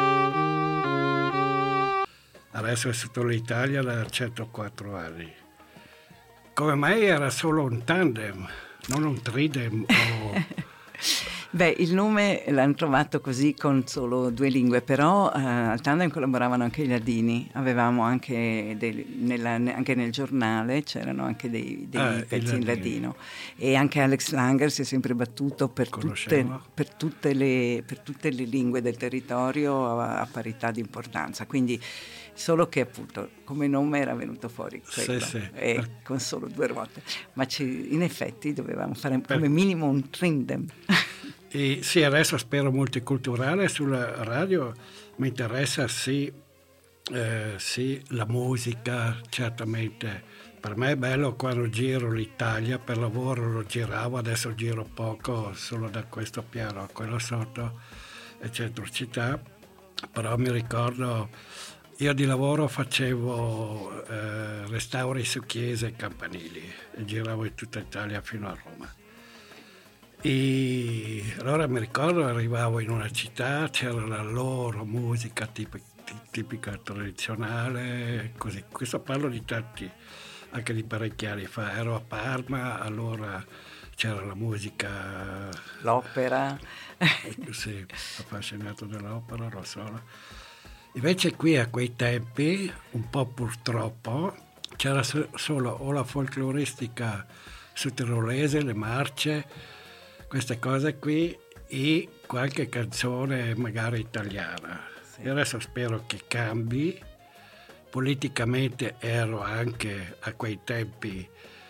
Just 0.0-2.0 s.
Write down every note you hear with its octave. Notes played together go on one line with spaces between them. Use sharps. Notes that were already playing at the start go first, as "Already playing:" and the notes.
Already playing: C#3 G4
D#3 G4
C#3 F4
C#3 G4